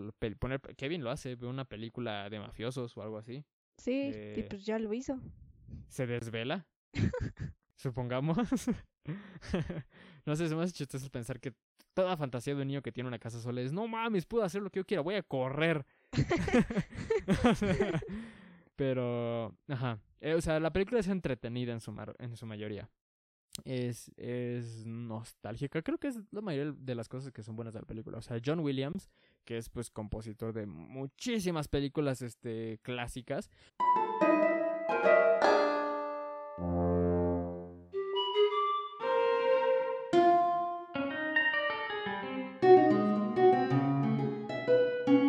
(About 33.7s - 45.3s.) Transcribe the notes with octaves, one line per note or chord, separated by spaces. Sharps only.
B5
A4
D#4 E4 D#5
E5
A#4 C5 G#5
A#4 C#5 D#5 E5
D4 G#4
F2
G4
B5
G#4
D6
A#4 C5
F4
C#4
D#4
A#5
D5
A4
G#4
G3
C4
F#4
D#4
G#3
A#3
F#4
C4
C#3
A3
G#4
E5
B4
C#4